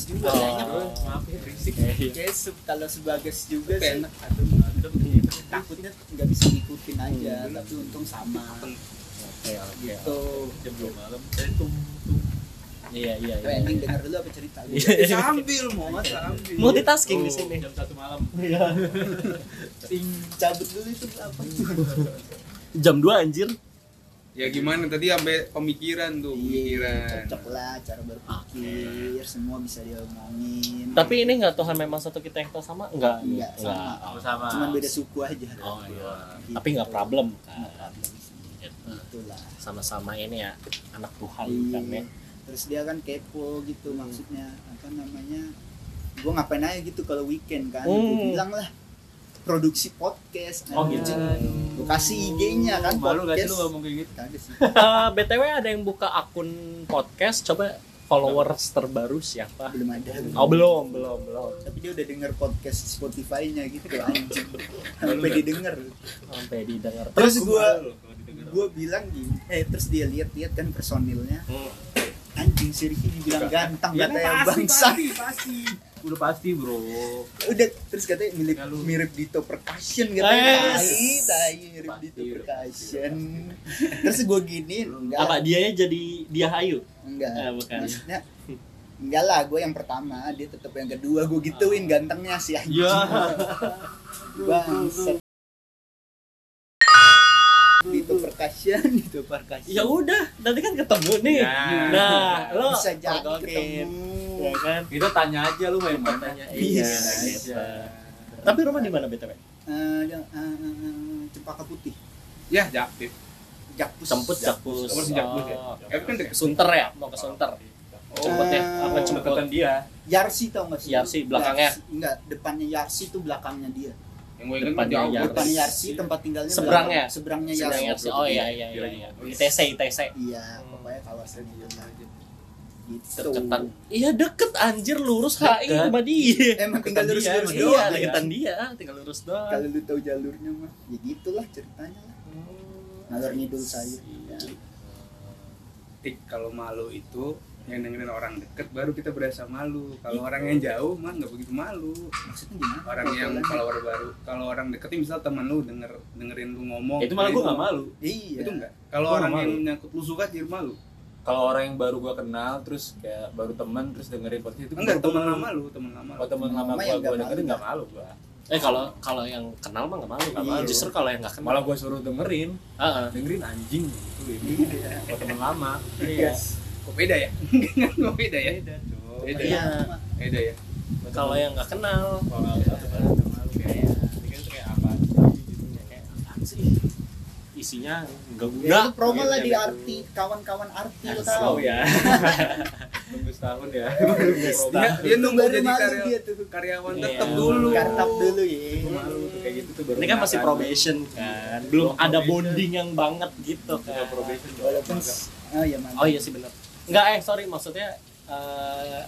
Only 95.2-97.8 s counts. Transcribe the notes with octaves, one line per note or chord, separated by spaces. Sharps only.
A#6
D#6
F#6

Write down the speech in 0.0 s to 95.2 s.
juga Oh. kayaknya maaf ya berisik Iya. Kayak se- kalau sebagas juga sih takutnya nggak bisa ngikutin aja tapi untung sama Oke, oke. gitu jam dua malam saya tum tum Iya, iya, Coba iya. ending denger dulu apa cerita lu Iya. Sambil mau nggak sambil Multitasking di sini. jam satu malam Ting, cabut dulu itu apa Jam 2 anjir. ya gimana tadi sampai pemikiran tuh Iya, pemikiran cocok lah cara berpikir, semua bisa diomongin. Tapi ini enggak Tuhan memang satu kita yang tahu sama? Enggak. nih? Enggak, sama. Sama sama. cuman beda suku aja. Oh iya. Gitu. Tapi enggak problem. Nggak problem. Gitu. Itulah. Sama-sama ini ya anak Tuhan Iya. kan ya. Terus dia kan kepo gitu maksudnya apa namanya? Gue ngapain aja gitu kalau weekend kan? Gue Hmm. bilang lah produksi podcast. Oh, gitu. Gue kasih IG-nya kan malu gak sih podcast. lu ngomong kayak gitu Kagak sih. Eh, BTW ada yang buka akun podcast coba followers terbaru siapa? Belum ada. Oh belum, belum, belum. Tapi dia udah denger podcast Spotify-nya gitu anjing. Sampai didengar. Sampai didengar. Terus Gua gue gue bilang gini eh terus dia lihat-lihat kan personilnya Hmm. Anjing si Ricky dibilang ganteng Ya, katanya pasti, bangsa pasti, pasti. Udah pasti, Bro. udah terus katanya mirip Ya, lu. mirip Dito Percussion katanya Yes. tai tai mirip Pasti. Dito Percussion terus gue gini enggak Apa dia jadi dia Hayu? enggak Ah, bukan. maksudnya enggak lah gue yang pertama dia tetap yang kedua gue gituin gantengnya sih anjing Ya. bangsat